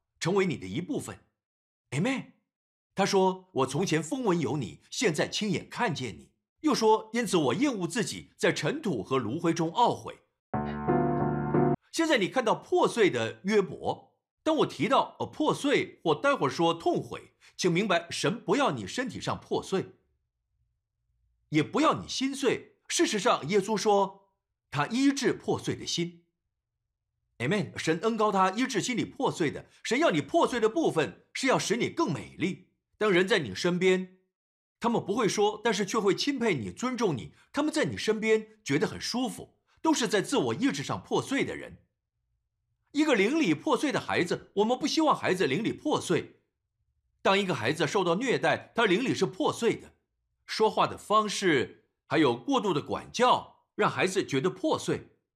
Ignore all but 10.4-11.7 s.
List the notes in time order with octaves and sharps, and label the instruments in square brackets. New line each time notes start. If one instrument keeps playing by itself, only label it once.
[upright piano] D2
D3 F#3 B3 F4
D2
D3 F#3 B3 F4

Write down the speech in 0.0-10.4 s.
成为你的一部分。Amen。他说：“我从前风闻有你，现在亲眼看见你。”又说：“因此我厌恶自己在尘土和炉灰中懊悔。”